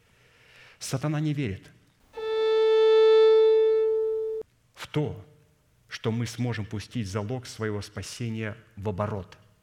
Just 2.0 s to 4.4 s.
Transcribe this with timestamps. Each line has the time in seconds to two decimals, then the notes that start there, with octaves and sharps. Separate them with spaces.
2.19 A4